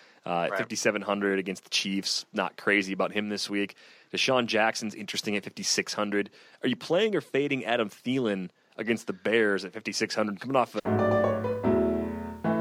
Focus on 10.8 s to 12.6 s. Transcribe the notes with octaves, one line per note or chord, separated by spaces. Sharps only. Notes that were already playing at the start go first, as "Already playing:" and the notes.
A1 G#2 F#3 A3
D5
D5
C#5
B4
E2 B2 F#3 A3 E4
E3 A3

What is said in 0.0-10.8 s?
Uh, right. 5,700 against the Chiefs. Not crazy about him this week. DeSean Jackson's interesting at 5,600. Are you playing or fading Adam Thielen against the Bears at 5,600, coming off a,